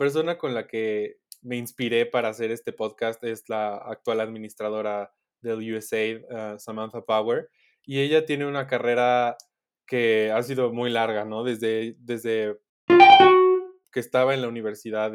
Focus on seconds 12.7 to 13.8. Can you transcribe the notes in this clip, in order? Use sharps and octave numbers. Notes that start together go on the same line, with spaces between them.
F4
G5
G5
F#4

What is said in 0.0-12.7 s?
persona con la que me inspiré para hacer este podcast es la actual administradora del USAID, uh, Samantha Power, y ella tiene una carrera que ha sido muy larga, ¿no? Desde, desde